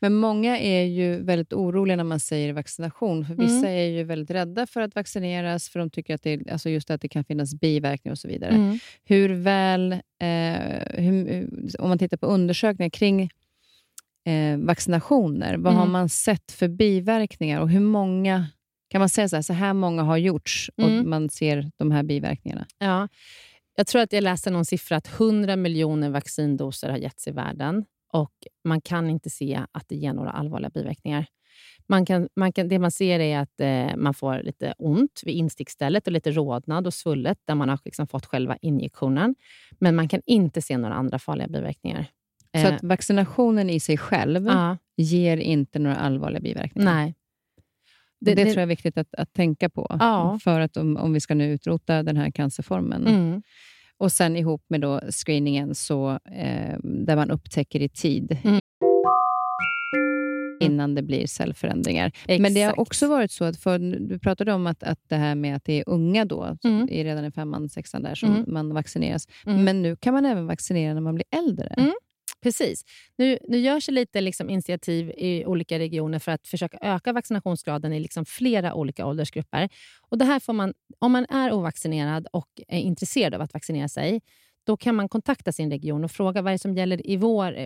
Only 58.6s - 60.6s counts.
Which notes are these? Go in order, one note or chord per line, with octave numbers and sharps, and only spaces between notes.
F4 G4 B4 F5
F#5 C6 D6 D#6
F6 C#7 D7 E7 F7
D4 C5 F6 A6 C7 D7